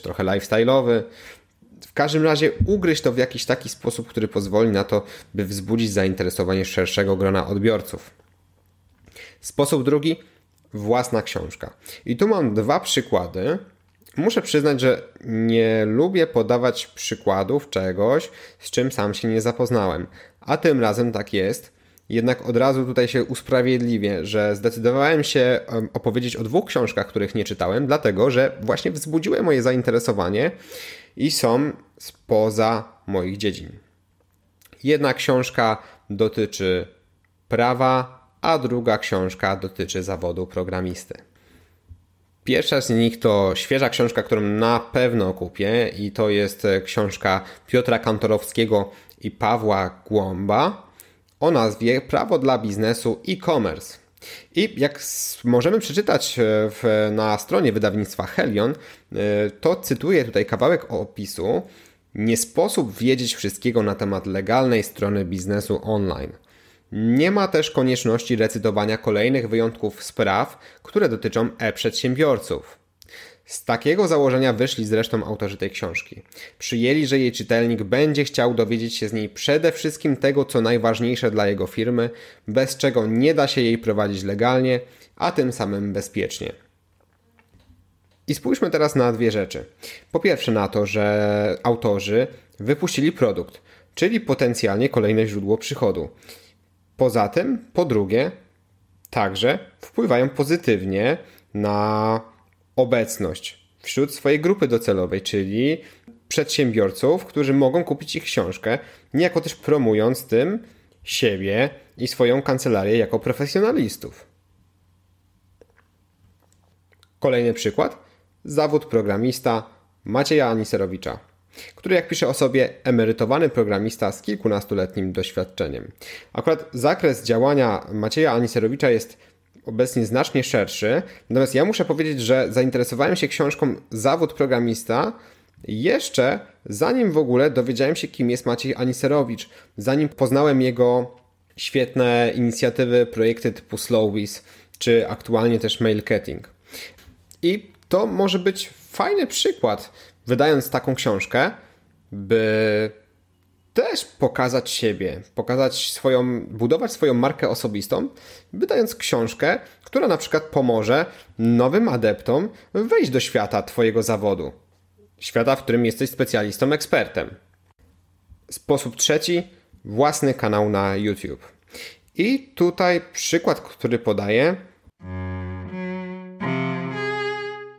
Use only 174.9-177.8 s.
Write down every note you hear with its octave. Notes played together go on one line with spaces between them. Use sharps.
F#2
F#3
C3 F3
G#4